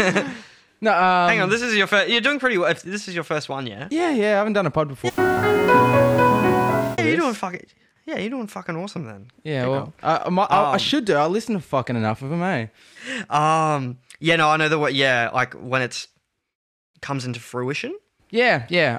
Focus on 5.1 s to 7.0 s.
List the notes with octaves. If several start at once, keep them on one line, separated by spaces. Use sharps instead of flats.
B1 F#4
B1
G#4
F#3
B4
B2
E2 C#5
E2
B4
G#3
F#4
B2
C#2 E5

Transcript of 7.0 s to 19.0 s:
Yeah, you're this. doing fucking. Yeah, you're doing fucking awesome then. Yeah, well, I, I, I Um, should do. I listen to fucking enough of them, eh? Um. Yeah. No, I know the what. Yeah, like when it's comes into fruition. Yeah, yeah.